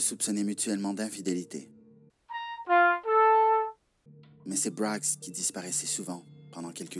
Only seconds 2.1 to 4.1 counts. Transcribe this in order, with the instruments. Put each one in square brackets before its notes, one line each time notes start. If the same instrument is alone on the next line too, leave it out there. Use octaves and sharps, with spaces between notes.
[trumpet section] A#5
F4
A4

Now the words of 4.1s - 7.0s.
mais c'est Braggs qui disparaissait souvent pendant quelques